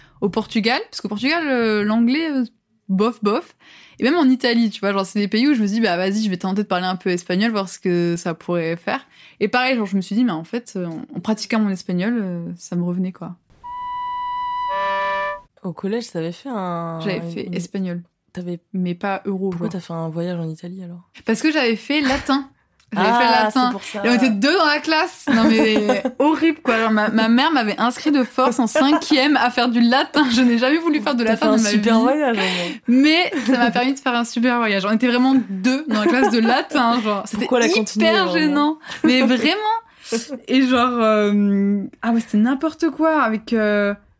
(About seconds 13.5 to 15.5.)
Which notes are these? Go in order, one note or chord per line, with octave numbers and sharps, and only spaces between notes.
B5
D5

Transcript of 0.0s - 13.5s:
au Portugal, parce qu'au Portugal, euh, l'anglais, euh, bof, bof. Et même en Italie, tu vois, genre, c'est des pays où je me dis, bah vas-y, je vais tenter de parler un peu espagnol, voir ce que ça pourrait faire. Et pareil, genre, je me suis dit, mais en fait, euh, en, en pratiquant mon espagnol, euh, ça me revenait, quoi.